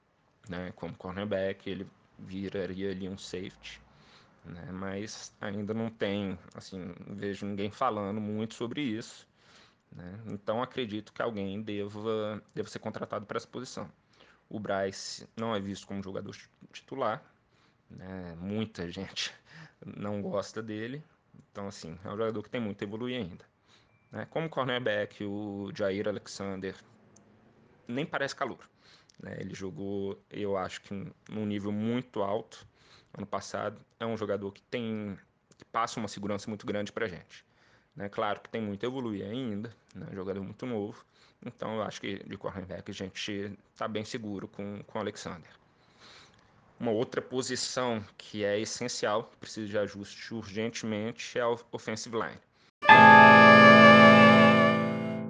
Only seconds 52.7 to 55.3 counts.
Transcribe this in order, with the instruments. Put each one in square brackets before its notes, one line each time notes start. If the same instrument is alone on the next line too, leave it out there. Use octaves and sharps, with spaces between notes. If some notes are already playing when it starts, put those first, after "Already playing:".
[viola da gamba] A2 C3 E3 [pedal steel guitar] G#4 A5 [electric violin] D5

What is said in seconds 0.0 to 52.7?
né, como cornerback, ele viraria ali um safety né? Mas ainda não tem, assim, vejo ninguém falando muito sobre isso, né? Então acredito que alguém deva, deva ser contratado para essa posição. O Bryce não é visto como jogador titular, né? Muita gente não gosta dele, então assim é um jogador que tem muito a evoluir ainda. Né? Como cornerback, o Jair Alexander nem parece calor. Né? Ele jogou, eu acho que num nível muito alto ano passado. É um jogador que tem que passa uma segurança muito grande para gente. Né? Claro que tem muito a evoluir ainda, né? jogador muito novo. Então eu acho que de cornerback a gente está bem seguro com, com o Alexander. Uma outra posição que é essencial, precisa de ajuste urgentemente, é a offensive line.